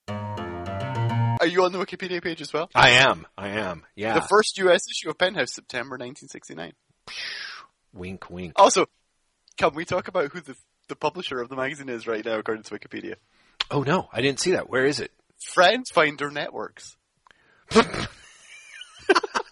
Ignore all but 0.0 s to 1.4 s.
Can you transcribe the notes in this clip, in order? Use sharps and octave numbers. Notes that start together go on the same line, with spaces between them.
G#2
F2
G2
C3
A#2
A#2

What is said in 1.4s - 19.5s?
Are you on the Wikipedia page as well? I am. I am. Yeah. The first U.S. issue of Penthouse, September 1969. wink, wink. Also, can we talk about who the the publisher of the magazine is right now, according to Wikipedia? Oh no, I didn't see that. Where is it? Friends Finder Networks.